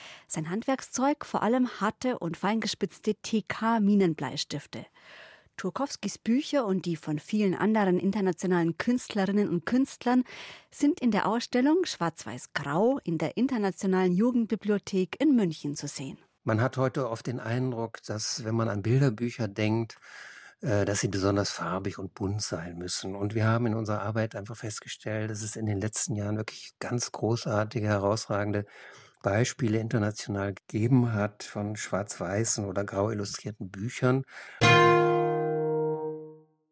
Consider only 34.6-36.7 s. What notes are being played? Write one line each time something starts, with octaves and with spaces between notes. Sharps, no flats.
D#3 F4